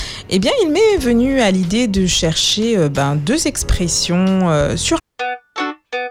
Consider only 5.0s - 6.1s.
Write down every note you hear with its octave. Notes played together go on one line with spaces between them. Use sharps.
B3
D4 F#4 A4
B3